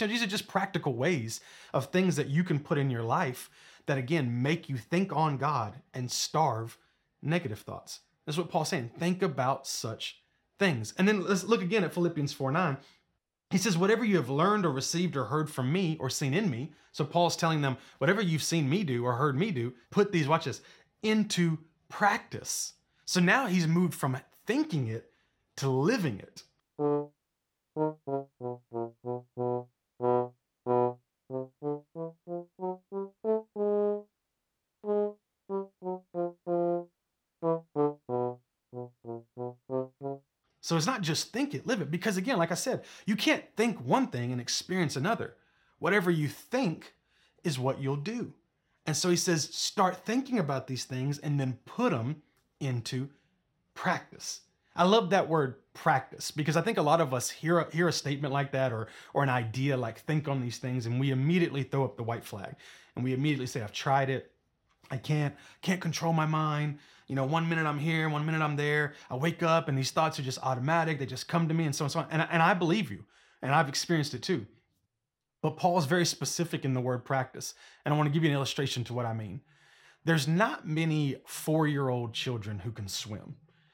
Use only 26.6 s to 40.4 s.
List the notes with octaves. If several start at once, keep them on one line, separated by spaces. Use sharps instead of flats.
D3
D#3
C#3
B2
A#2
B2
B2
B2
B2
C3
D3
E3
F3
F#3
G3
A3
G#3
G#3
G3
F#3
F3
F3
E3
D3
B2
B2
A#2
B2
C3
C#3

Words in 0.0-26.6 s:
You know these are just practical ways of things that you can put in your life that again make you think on god and starve negative thoughts. That's what paul's saying. Think about such things. And then let's look again at philippians 4 9 he says, Whatever you have learned or received or heard from me or seen in me. So Paul's telling them, Whatever you've seen me do or heard me do, put these, watch this, into practice. So now he's moved from thinking it to living it.